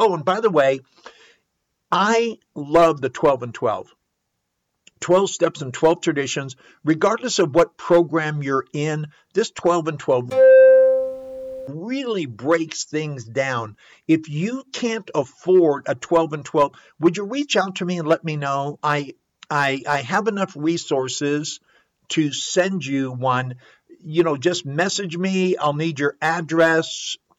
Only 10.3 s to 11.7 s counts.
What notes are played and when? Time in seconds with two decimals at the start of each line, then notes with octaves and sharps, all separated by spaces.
10.31 C4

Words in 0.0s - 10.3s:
Oh, and by the way, I love the 12 and 12. 12 steps and 12 traditions, regardless of what program you're in, this 12 and 12